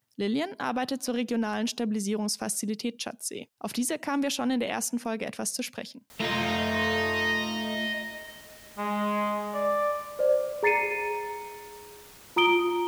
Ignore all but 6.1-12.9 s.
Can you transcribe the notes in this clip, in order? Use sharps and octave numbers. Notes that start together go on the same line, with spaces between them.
A3 F4 D#5 A#5
G#3
D5
C5 D5
G#4 A#5 A6 C7 C#7 D#7
F4 A#5 D#6 D7 G7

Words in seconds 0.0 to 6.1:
Lillian arbeitet zur regionalen Stabilisierungsfazilität Tschadsee. Auf diese kamen wir schon in der ersten Folge etwas zu sprechen.